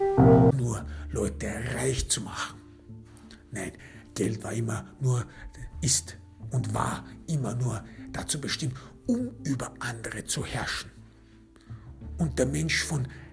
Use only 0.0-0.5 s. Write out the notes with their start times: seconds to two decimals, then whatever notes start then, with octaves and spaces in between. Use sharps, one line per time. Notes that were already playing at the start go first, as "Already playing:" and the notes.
Already playing: G4
0.17 C2 A#2 F3